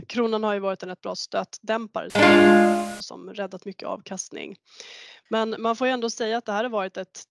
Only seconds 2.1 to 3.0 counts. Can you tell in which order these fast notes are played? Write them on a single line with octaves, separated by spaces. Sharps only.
G#3 D4 F4